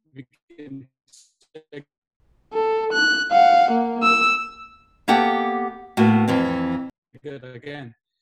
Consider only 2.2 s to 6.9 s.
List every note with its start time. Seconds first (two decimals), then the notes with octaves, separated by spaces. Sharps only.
2.54 A4
2.93 F#6
3.32 F5 F#5
3.71 A#3
4.03 E6
5.08 A#3 B3 G4 A4 F#5 G5
5.97 A2 A#3 B3 F#4
6.28 F2 E3 C4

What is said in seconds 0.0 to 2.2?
we can check